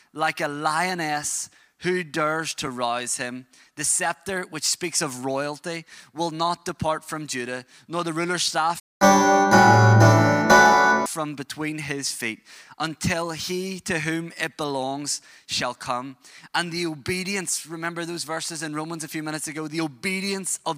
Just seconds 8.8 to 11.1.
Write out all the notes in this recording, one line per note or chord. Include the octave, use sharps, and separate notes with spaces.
G3 D4 G4 C#5
A2 G3 C#4 F#4
E3 A3 D4
A3 C#4 F#4 B4 D5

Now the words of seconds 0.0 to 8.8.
Like a lioness, who dares to rouse him? The scepter, which speaks of royalty, will not depart from Judah, nor the ruler's staff